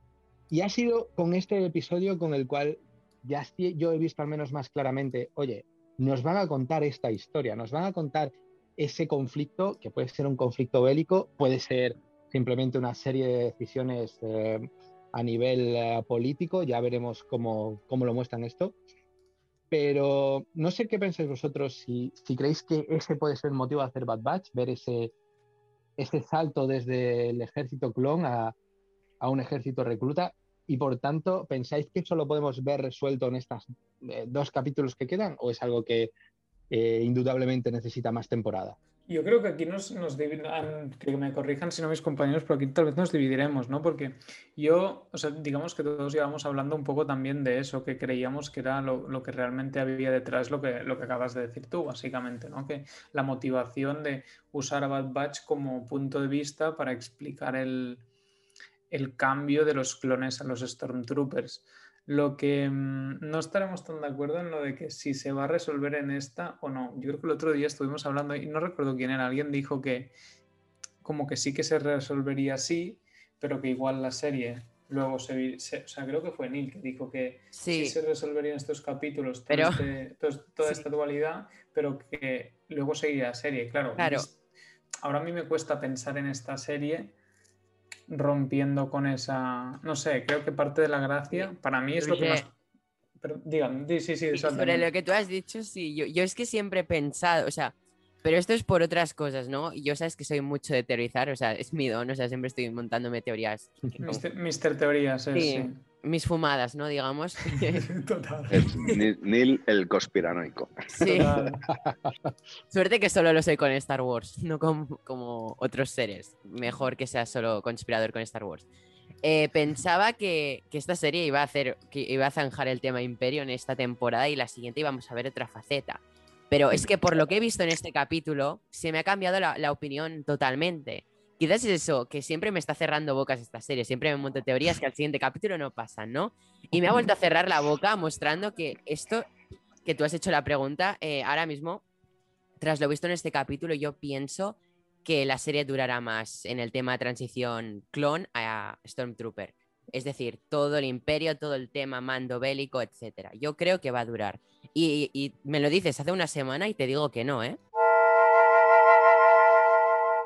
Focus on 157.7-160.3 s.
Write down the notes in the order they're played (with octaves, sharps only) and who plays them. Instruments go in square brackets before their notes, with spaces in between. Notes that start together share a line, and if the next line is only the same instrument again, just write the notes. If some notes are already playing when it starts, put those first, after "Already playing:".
[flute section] A#4 E5 A5 C6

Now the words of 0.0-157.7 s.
Y ha sido con este episodio con el cual ya yo he visto al menos más claramente, oye, nos van a contar esta historia, nos van a contar ese conflicto, que puede ser un conflicto bélico, puede ser simplemente una serie de decisiones eh, a nivel eh, político, ya veremos cómo, cómo, lo muestran esto. Pero no sé qué pensáis vosotros, si, si, creéis que ese puede ser el motivo de hacer Bad Batch, ver ese, ese salto desde el ejército clon a, a un ejército recluta, y por tanto, ¿pensáis que eso lo podemos ver resuelto en estos eh, dos capítulos que quedan o es algo que eh, indudablemente necesita más temporada? Yo creo que aquí nos, nos que me corrijan si no mis compañeros, pero aquí tal vez nos dividiremos, ¿no? Porque yo, o sea, digamos que todos íbamos hablando un poco también de eso, que creíamos que era lo, que realmente había detrás, lo que, lo que acabas de decir tú, básicamente, ¿no? Que la motivación de usar a Bad Batch como punto de vista para explicar el, el cambio de los clones a los Stormtroopers. Lo que mm, no estaremos tan de acuerdo en lo de que si se va a resolver en esta o no. Yo creo que el otro día estuvimos hablando y no recuerdo quién era. Alguien dijo que como que sí que se resolvería así, pero que igual la serie luego se, o sea, creo que fue Neil que dijo que sí, se resolverían estos capítulos, este, toda esta dualidad, pero que luego seguiría la serie. Claro, claro. ahora a mí me cuesta pensar en esta serie rompiendo con esa. No sé, creo que parte de la gracia, para mí es lo que más. Pero, digan, sí, sí, Sobre lo que tú has dicho, sí, yo, yo es que siempre he pensado, o sea, pero esto es por otras cosas, ¿no? Yo sabes que soy mucho de teorizar, o sea, es mi don, o sea, siempre estoy montándome teorías. Mister, Teorías, sí. Mis fumadas, ¿no? Digamos. Total. Es Neil el conspiranoico. Sí. Suerte que solo lo soy con Star Wars, no como, otros seres. Mejor que sea solo conspirador con Star Wars. Eh, pensaba que, que, esta serie iba a hacer, que iba a zanjar el tema Imperio en esta temporada y la siguiente íbamos a ver otra faceta. Pero es que por lo que he visto en este capítulo, se me ha cambiado la, opinión totalmente. Quizás es eso, que siempre me está cerrando bocas esta serie, siempre me monto teorías que al siguiente capítulo no pasan, ¿no? Y me ha vuelto a cerrar la boca mostrando que esto, que tú has hecho la pregunta, eh, ahora mismo, tras lo visto en este capítulo, yo pienso que la serie durará más en el tema de transición clon a Stormtrooper. Es decir, todo el imperio, todo el tema mando bélico, etcétera. Yo creo que va a durar. Y, me lo dices hace una semana y te digo que no, ¿eh?